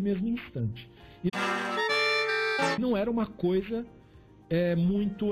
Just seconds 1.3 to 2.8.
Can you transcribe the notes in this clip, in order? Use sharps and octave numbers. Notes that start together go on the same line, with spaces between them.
A#2 G3 C4
A4 A#5
C#3 D5
G4
E2 C#3 C#4 A4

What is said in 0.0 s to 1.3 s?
mesmo instante. E